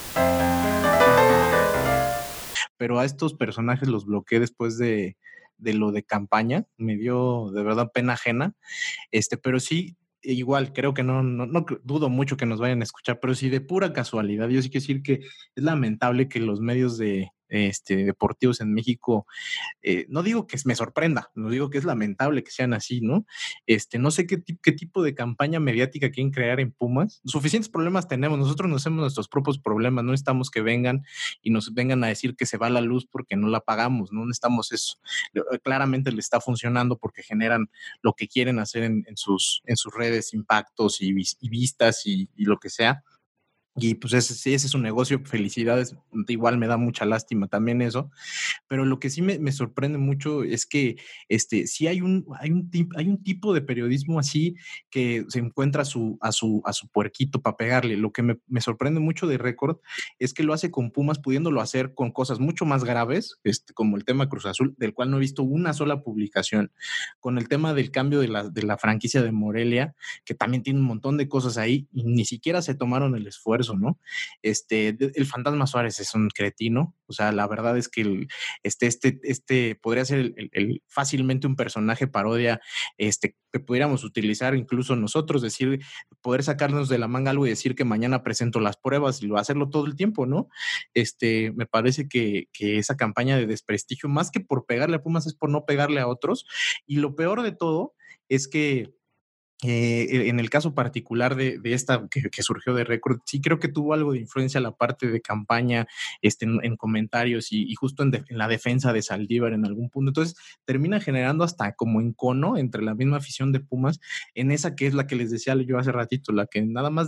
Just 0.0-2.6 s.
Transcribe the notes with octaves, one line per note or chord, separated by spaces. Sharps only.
F2 C5 E5
F2
G#3
E2 D5
E5
B4 D5
B2
A4 C5
E2
C5
G#3 B4 D5
C2
D5 F5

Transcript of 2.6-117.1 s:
pero a estos personajes los bloqueé después de, de lo de campaña. Me dio de verdad pena ajena. Este, pero sí, igual, creo que no, no, no dudo mucho que nos vayan a escuchar, pero sí de pura casualidad. Yo sí quiero decir que es lamentable que los medios de este, deportivos en México eh, no digo que me sorprenda, no digo que es lamentable que sean así, ¿no? Este, no sé qué, qué tipo de campaña mediática quieren crear en Pumas. Suficientes problemas tenemos, nosotros nos hacemos nuestros propios problemas, no necesitamos que vengan y nos vengan a decir que se va la luz porque no la pagamos, no necesitamos eso. Claramente le está funcionando porque generan lo que quieren hacer en, en sus, en sus redes, impactos y, vis- y vistas y lo que sea. Y pues ese, ese es un negocio, felicidades, igual me da mucha lástima también eso, pero lo que sí me, me sorprende mucho es que este, sí hay un, hay, un tip- hay un tipo de periodismo así que se encuentra a su, a su, a su puerquito para pegarle. Lo que me, me sorprende mucho de Récord es que lo hace con Pumas, pudiéndolo hacer con cosas mucho más graves, este, como el tema Cruz Azul, del cual no he visto una sola publicación, con el tema del cambio de la, de la franquicia de Morelia, que también tiene un montón de cosas ahí ni siquiera se tomaron el esfuerzo, ¿no? Este, el fantasma Suárez es un cretino, o sea, la verdad es que el, este, este, este podría ser fácilmente un personaje parodia, este, que pudiéramos utilizar incluso nosotros, decir, poder sacarnos de la manga algo y decir que mañana presento las pruebas y lo hacerlo todo el tiempo, ¿no? Este, me parece que, que esa campaña de desprestigio, más que por pegarle a Pumas, es por no pegarle a otros. Y lo peor de todo es que eh, en el caso particular de, esta que, surgió de récord, sí creo que tuvo algo de influencia la parte de campaña este, en, en comentarios y, justo en, la defensa de Saldívar en algún punto. Entonces termina generando hasta como encono entre la misma afición de Pumas en esa que es la que les decía yo hace ratito, la que nada más